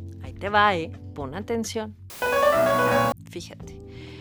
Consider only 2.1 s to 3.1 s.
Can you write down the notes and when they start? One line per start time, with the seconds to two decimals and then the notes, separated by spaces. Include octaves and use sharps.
2.22 B4
2.32 C#5
2.43 D5
2.52 B1 E5
2.66 B1 C#5
2.79 B4
2.87 A#2 C#5